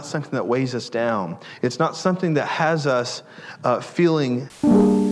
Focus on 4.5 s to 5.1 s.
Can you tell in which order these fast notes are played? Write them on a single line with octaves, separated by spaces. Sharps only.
D4 A#3 G3 G#4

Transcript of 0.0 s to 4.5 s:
something that weighs us down. It's not something that has us uh, feeling